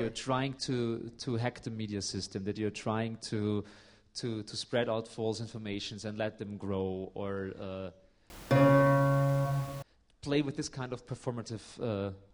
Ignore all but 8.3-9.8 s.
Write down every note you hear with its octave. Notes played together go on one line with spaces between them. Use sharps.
C#3